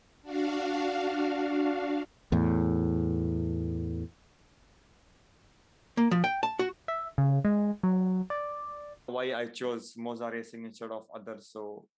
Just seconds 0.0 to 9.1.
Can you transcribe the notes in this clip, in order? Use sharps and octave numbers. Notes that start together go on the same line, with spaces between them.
D4 F#4 F5
E2 A2
A#3
F3
G5
A5
F#4
E5
C#3
G#3
F#3
D5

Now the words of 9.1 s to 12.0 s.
why I chose Moza Racing instead of others. So